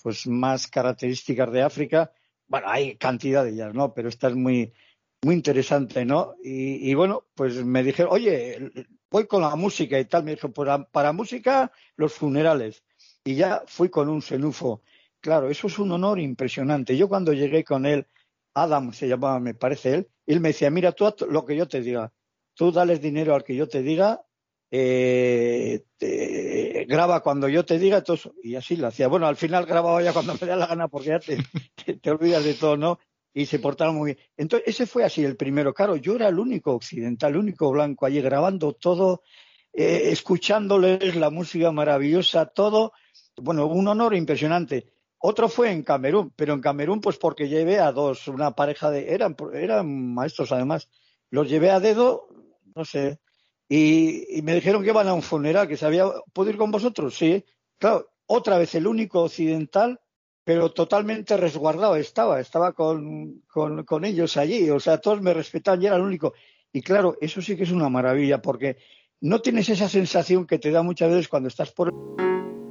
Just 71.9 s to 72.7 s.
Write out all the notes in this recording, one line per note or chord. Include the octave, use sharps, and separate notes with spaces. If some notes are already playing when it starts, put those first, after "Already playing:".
Already playing: D#2 C#3 G#3 F4
F#3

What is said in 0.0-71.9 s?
pues más características de África. Bueno, hay cantidad de ellas, ¿no? Pero esta es muy, muy interesante, ¿no? Y, bueno, pues me dijeron, oye, voy con la música y tal. Me dijo, pues para música, los funerales. Y ya fui con un senufo. Claro, eso es un honor impresionante. Yo cuando llegué con él, Adam se llamaba, me parece él, él me decía, mira, tú lo que yo te diga, tú dales dinero al que yo te diga, eh, graba cuando yo te diga, todo y así lo hacía. Bueno, al final grababa ya cuando me da la gana porque ya te, olvidas de todo, ¿no? Y se portaron muy bien. Entonces, ese fue así el primero. Claro, yo era el único occidental, el único blanco allí grabando todo, eh, escuchándoles la música maravillosa, todo. Bueno, un honor impresionante. Otro fue en Camerún, pero en Camerún pues porque llevé a dos, una pareja de, eran, eran maestros además, los llevé a dedo, no sé, y, me dijeron que iban a un funeral, que sabía, ¿puedo ir con vosotros? Sí, claro, otra vez el único occidental, pero totalmente resguardado estaba, estaba con, con, con ellos allí, o sea, todos me respetaban y era el único. Y claro, eso sí que es una maravilla, porque no tienes esa sensación que te da muchas veces cuando estás por